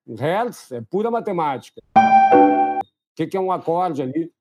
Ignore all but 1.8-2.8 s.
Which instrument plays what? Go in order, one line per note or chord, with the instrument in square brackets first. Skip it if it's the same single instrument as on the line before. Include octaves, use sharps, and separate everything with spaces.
[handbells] A3 [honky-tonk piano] G5
[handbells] D4 F#4 B4 E5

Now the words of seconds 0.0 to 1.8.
Hertz é pura matemática.